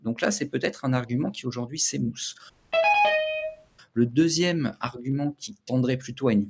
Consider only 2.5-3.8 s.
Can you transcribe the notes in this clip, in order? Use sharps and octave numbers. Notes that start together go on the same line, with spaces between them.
E5
G#5
G#5
D#5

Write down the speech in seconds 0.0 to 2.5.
Donc là, c'est peut-être un argument qui aujourd'hui s'émousse.